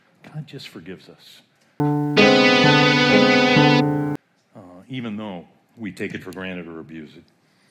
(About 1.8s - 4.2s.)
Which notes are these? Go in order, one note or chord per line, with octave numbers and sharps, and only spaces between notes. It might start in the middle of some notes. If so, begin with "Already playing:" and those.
Already playing: D3
G#3 B3 C4
D3
G#3 C4
D3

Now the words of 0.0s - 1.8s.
God just forgives us,